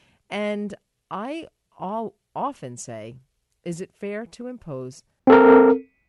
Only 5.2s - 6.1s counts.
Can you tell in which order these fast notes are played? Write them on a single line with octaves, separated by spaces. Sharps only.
C4 A4 A#4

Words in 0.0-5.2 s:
And I all often say, is it fair to impose